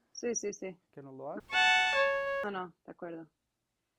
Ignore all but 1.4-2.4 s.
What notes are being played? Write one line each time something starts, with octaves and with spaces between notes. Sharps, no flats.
F#5 A5 C#6
C#5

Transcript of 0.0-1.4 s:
Sí, sí, sí. Que nos lo hace.